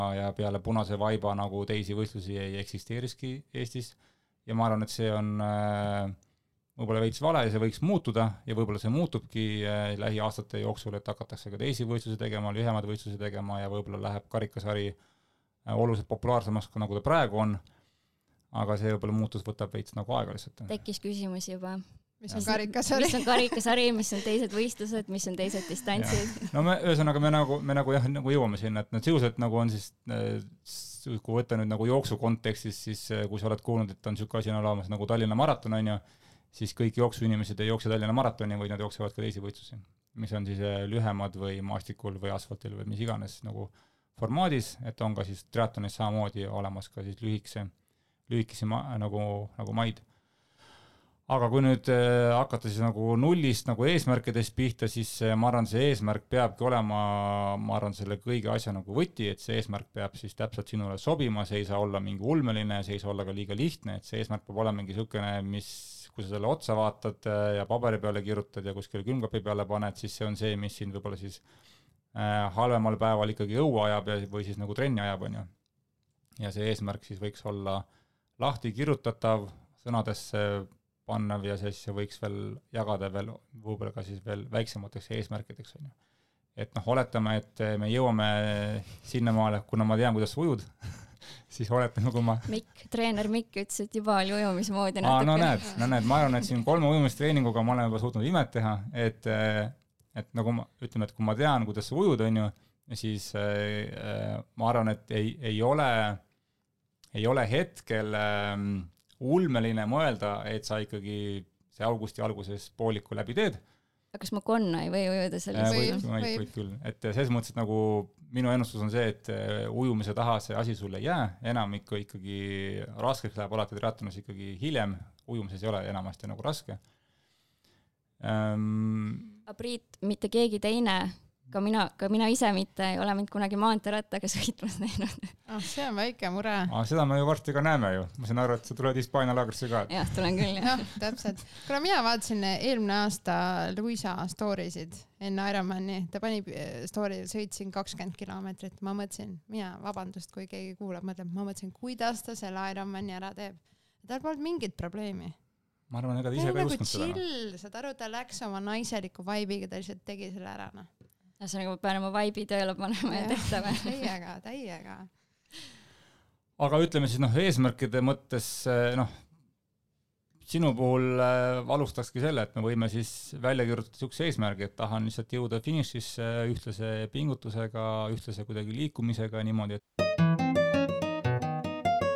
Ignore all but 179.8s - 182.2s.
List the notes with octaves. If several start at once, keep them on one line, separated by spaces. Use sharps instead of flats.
D#5
E3
C4
D5
C#4
C#5
D#4
B2
D#3
D#4
F5
C#5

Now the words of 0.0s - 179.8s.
ja peale punase vaiba nagu teisi võistlusi ei eksisteeriski Eestis. Ja ma arvan, et see on äh, võib-olla veits vale ja see võiks muutuda ja võib-olla see muutubki äh, lähiaastate jooksul, et hakatakse ka teisi võistlusi tegema, lühemaid võistlusi tegema ja võib-olla läheb karikasari äh, oluliselt populaarsemaks, kui nagu ta praegu on, aga see võib-olla muutus võtab veits nagu aega lihtsalt. tekkis küsimusi juba mis on karikasari? mis on karikasari, mis on teised võistlused, mis on teised distantsid? no me, ühesõnaga me nagu, me nagu jah, nagu jõuame sinna, et need sisuliselt nagu on siis, kui võtta nüüd nagu jooksu kontekstis, siis kui sa oled kuulnud, et on niisugune asi olemas nagu Tallinna maraton, on ju, siis kõik jooksuinimesed ei jookse Tallinna maratoni, vaid nad jooksevad ka teisi võistlusi, mis on siis eh, lühemad või maastikul või asfaltil või mis iganes nagu formaadis, et on ka siis triatlonis samamoodi olemas ka siis lühikese, lühikesi ma-, nagu, nagu maid. Aga kui nüüd äh, hakata siis nagu nullist nagu eesmärkidest pihta, siis äh, ma arvan, see eesmärk peabki olema, ma arvan, selle kõige asja nagu võti, et see eesmärk peab siis täpselt sinule sobima, see ei saa olla mingi ulmeline, see ei saa olla ka liiga lihtne, et see eesmärk peab olema mingi niisugune, mis kui sa selle otsa vaatad äh, ja paberi peale kirjutad ja kuskile külmkapi peale paned, siis see on see, mis sind võib-olla siis halvemal päeval ikkagi õue ajab ja, või siis nagu trenni ajab, on ju. ja see eesmärk siis võiks olla lahti kirjutatav, sõnadesse pannav ja siis võiks veel jagada veel võib-olla ka siis veel väiksemateks eesmärkideks, on ju. et noh, oletame, et me jõuame sinnamaale, kuna ma tean, kuidas sa ujud siis oletame, kui ma Mikk, treener Mikk ütles, et juba oli ujumismoodi natuke. no näed, no näed, ma arvan, et siin kolme ujumistreeninguga ma olen juba suutnud imet teha, et et nagu ma, ütleme, et kui ma tean, kuidas sa ujud, on ju, siis äh, ma arvan, et ei, ei ole, ei ole hetkel äh, ulmeline mõelda, et sa ikkagi see augusti alguses pooliku läbi teed aga kas ma konna ei või ujuda selles võib, võib, võib küll, et selles mõttes, et nagu minu ennustus on see, et äh, ujumise taha see asi sul ei jää, enamikku ikkagi raskeks läheb alati triatlonis ikkagi hiljem, ujumises ei ole enamasti nagu raske ähm,. Priit, mitte keegi teine ka mina, ka mina ise mitte ei ole mind kunagi maanteerattaga sõitmas näinud ah,. see on väike mure ah,. seda me ju varsti ka näeme ju, ma saan aru, et sa tuled Hispaania laagrisse ka. jah, tulen küll jah ja,. täpselt, kuna mina vaatasin eelmine aasta Luisa story sid enne Ironmani, ta pani eh, story, sõitsin kakskümmend kilomeetrit, ma mõtlesin, mina, vabandust, kui keegi kuulab, mõtleb, ma mõtlesin, kuidas ta selle Ironmani ära teeb. tal polnud mingit probleemi ma arvan, ega ta ise ka ei uskunud seda. Noh. saad aru, ta läks oma naiseliku vibe'iga, ta lihtsalt tegi selle ära, noh ühesõnaga, ma pean oma vibe'i tööle panema ja, ja tehta või? täiega, täiega. aga ütleme siis noh, eesmärkide mõttes eh, noh, sinu puhul äh, alustakski selle, et me võime siis välja kirjutada niisuguse eesmärgi, et tahan lihtsalt jõuda finišisse ühtlase pingutusega, ühtlase kuidagi liikumisega niimoodi,